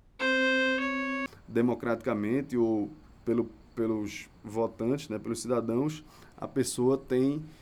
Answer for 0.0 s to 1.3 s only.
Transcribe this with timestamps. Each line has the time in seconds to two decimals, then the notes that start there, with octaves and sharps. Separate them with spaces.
0.20 C4 C5
0.80 C#5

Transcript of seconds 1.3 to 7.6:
democraticamente ou pelo, pelos votantes, né, pelos cidadãos, a pessoa tem